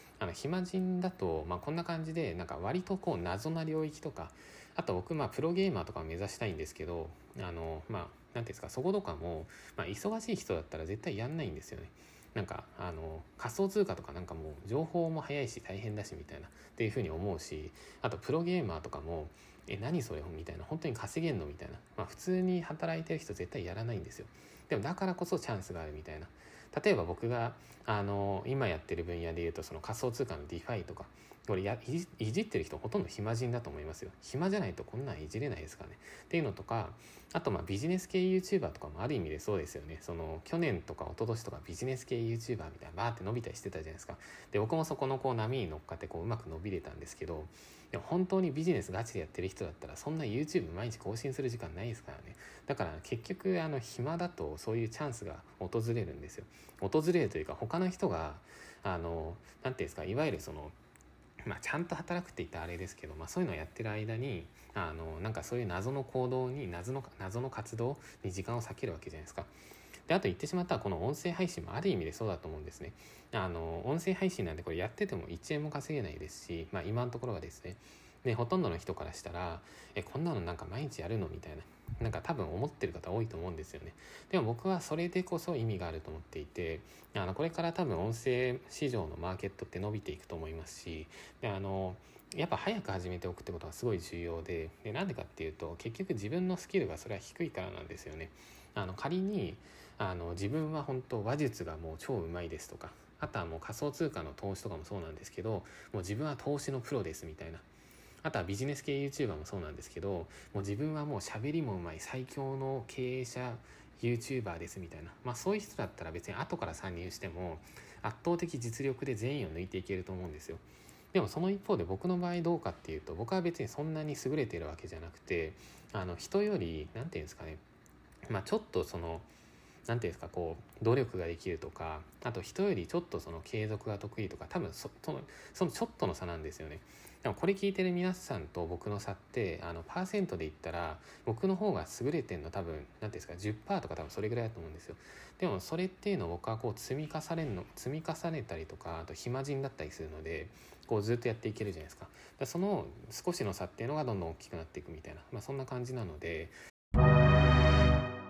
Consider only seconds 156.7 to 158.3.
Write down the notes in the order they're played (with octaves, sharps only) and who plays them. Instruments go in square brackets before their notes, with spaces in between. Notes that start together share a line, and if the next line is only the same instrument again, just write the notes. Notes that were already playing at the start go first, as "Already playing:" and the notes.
[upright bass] D2 [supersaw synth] G2 B2 D#5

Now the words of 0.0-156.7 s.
あの暇人だと、まあ、こんな感じでなんか割とこう謎な領域とかあと僕まあプロゲーマーとかを目指したいんですけどあのまあ何ていうんですかそことかも、まあ、忙しい人だったら絶対やんないんですよね。なんかあの仮想通貨とかなんかもう情報も早いし大変だしみたいなっていうふうに思うしあとプロゲーマーとかもえ何それみたいな本当に稼げんのみたいな、まあ、普通に働いてる人絶対やらないんですよ。でもだからこそチャンスがあるみたいな。例えば僕があの今やってる分野でいうとその仮想通貨の DeFi とか これやいじってる人ほとんど暇人だと思いますよ。暇じゃないとこんなんいじれないですからね。っていうのとか あとまあビジネス系 YouTuber とかもある意味でそうですよね。その去年とか一昨年とかビジネス系 YouTuber みたいなバーって伸びたりしてたじゃないですか。で僕もそこのこう波に乗っかってこううまく伸びれたんですけど でも本当にビジネスガチでやってる人だったらそんな YouTube 毎日更新する時間ないですからね。だから結局あの暇だとそういうチャンスが訪れるんですよ。訪れるというか他の人があの何て言うんですかいわゆるそのまあ、ちゃんと働くって言ったらあれですけど、まあ、そういうのをやってる間にあのなんかそういう謎の行動に謎の謎の活動に時間を割けるわけじゃないですか。であと言ってしまったらこの音声配信もある意味でそうだと思うんですね。あの音声配信なんでこれやってても1円も稼げないですし、まあ、今のところはですね でほとんどの人からしたらえこんなのなんか毎日やるの？みたいな。なんか多分思ってる方多いと思うんですよね。でも僕はそれでこそ意味があると思っていてあのこれから多分音声市場のマーケットって伸びていくと思いますしであのやっぱ早く始めておくってことはすごい重要ででなんでかっていうと結局自分のスキルがそれは低いからなんですよね。あの仮にあの自分は本当話術がもう超うまいですとかあとはもう仮想通貨の投資とかもそうなんですけどもう自分は投資のプロですみたいな。あとはビジネス系 YouTuber もそうなんですけどもう自分はもう喋りもうまい最強の経営者 YouTuber ですみたいな、まあ、そういう人だったら別に後から参入しても 圧倒的実力で全員を抜いていけると思うんですよ。でもその一方で僕の場合どうかっていうと僕は別にそんなに優れてるわけじゃなくてあの人より何て言うんですかね。まあちょっとその何ていうんですかこう努力ができるとかあと人よりちょっとその継続が得意とか多分そのそのちょっとの差なんですよね。でもこれ聞いてる皆さんと僕の差ってあのパーセントで言ったら僕の方が優れてるの多分何ていうんですか10%とか多分それぐらいだと思うんですよ。でもそれっていうのを僕はこう積み重ねるの積み重ねたりとかあと暇人だったりするのでこうずっとやっていけるじゃないですか。だその少しの差っていうのがどんどん大きくなっていくみたいな、まあ、そんな感じなので、